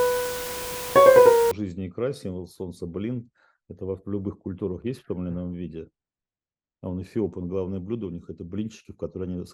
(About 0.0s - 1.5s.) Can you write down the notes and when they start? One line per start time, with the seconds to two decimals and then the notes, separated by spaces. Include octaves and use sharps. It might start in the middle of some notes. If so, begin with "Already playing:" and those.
Already playing: B4
0.96 C#5
1.06 C5
1.16 B4
1.26 A#4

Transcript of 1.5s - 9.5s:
жизни икра, символ солнца блин, это в любых культурах есть в том или ином виде а он эфиопан, главное блюдо у них это блинчики, в которые они, с